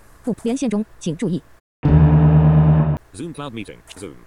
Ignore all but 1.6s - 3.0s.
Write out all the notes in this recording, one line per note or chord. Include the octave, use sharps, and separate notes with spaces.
D#2 D3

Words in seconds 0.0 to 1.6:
不连线中，请注意。